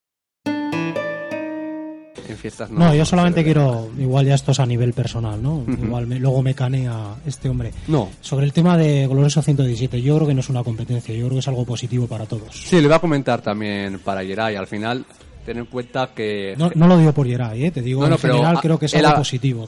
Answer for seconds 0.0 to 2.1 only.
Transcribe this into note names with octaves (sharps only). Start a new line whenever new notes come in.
D4
E3
D5
D#4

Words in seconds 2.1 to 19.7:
En fiestas no. No, yo solamente quiero, igual ya esto es a nivel personal, ¿no? Igual me- luego me canea este hombre. No. Sobre el tema de Glorioso 117, yo creo que no es una competencia, yo creo que es algo positivo para todos. Sí, le voy a comentar también para Yeray. Al final, ten en cuenta que. No, no lo digo por Yeray, ¿eh? te digo en general, creo que es algo ha- positivo.